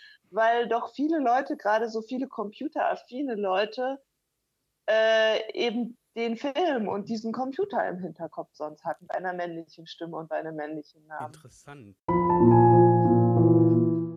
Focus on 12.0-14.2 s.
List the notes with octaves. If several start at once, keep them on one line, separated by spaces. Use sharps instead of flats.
F3 B5
A5
A#2
G#5
F3
A#2
E3